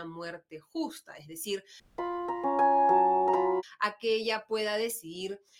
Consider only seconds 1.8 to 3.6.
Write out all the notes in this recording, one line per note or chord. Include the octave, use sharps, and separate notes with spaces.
F4 B5
A#5
C#4
G#5
F#3 A5
A#5
F4 B5